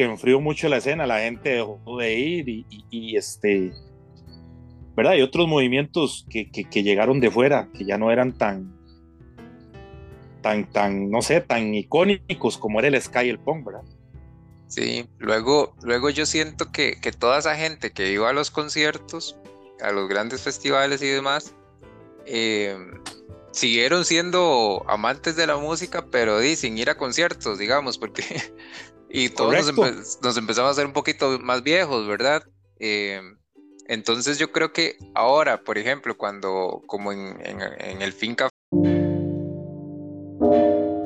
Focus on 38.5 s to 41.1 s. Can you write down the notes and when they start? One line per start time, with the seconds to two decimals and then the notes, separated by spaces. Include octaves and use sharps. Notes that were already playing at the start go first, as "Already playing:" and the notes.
38.72 G2 D3 F3
40.40 B3 D#4 G#4 D5 F5